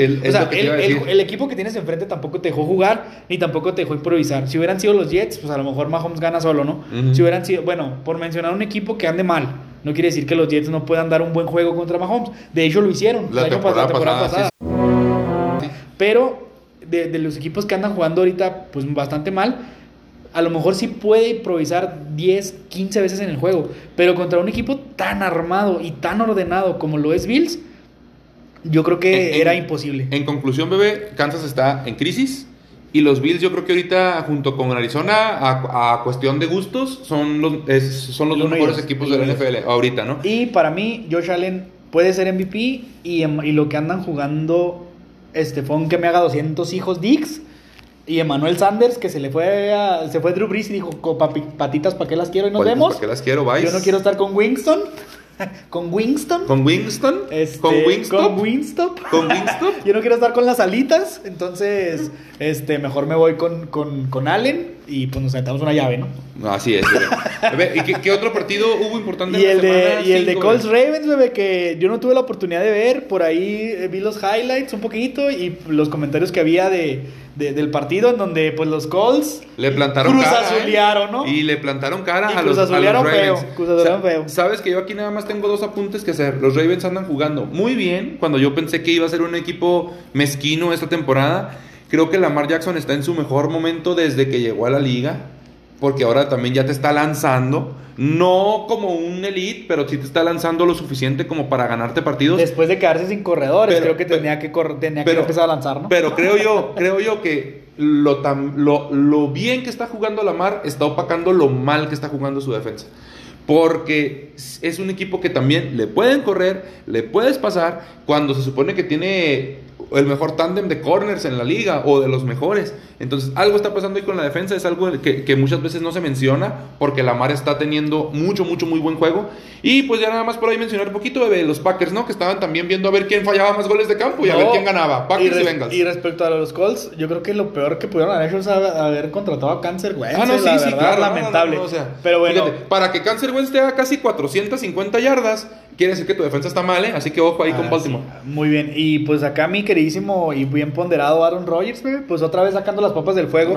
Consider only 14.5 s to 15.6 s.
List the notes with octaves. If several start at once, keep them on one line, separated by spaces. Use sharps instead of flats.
E2 B2 F#3 B3
C3 F3